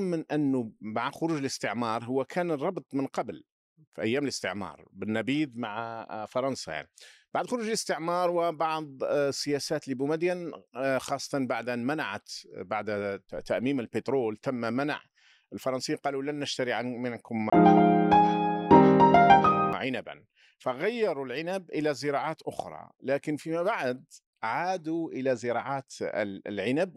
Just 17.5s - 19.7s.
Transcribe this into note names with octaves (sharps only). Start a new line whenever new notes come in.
F3 G#3 D#4 F5
G5
F5
G#5
D#3 G3 C4 D#4 G4 A#5
A#5
F5
G5
D#6